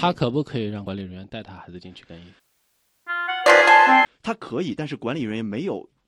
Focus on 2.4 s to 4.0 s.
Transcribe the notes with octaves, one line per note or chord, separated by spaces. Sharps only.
F4
F#5
D#3 F3 G#4 B4 D5
G#5 A5 C6
C4